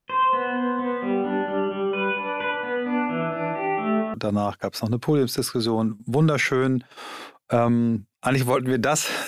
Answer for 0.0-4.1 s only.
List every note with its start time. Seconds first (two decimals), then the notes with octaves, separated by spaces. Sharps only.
0.10 C5
0.33 B3
0.56 C5
0.79 B3
1.02 G3
1.25 D4
1.48 G3
1.71 G3
1.93 B4
2.17 D4
2.40 B4
2.63 B3
2.86 D4
3.09 E3
3.32 D4
3.55 G4
3.78 A3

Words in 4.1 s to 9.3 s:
Danach gab es noch eine Podiumsdiskussion. Wunderschön. Ähm, eigentlich wollten wir das